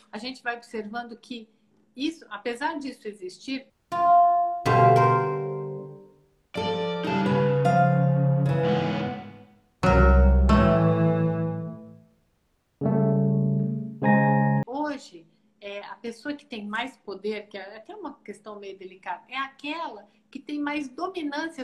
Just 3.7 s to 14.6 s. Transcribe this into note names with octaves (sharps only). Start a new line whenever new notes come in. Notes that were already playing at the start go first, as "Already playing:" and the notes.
F4
B2 D3 G3 C5 F5
A#4 C5
F3 A4 D5
C#3 G3 D#4 A5
C#3 B4
F3 F5
C#3 E3
G#2 B3
C2 F#3 A#4
A2 E3 A3
C#3 G3 A3
C#3 G#3 C5 G#5 A#5 A#6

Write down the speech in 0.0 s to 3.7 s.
a gente vai observando que isso, apesar disso existir,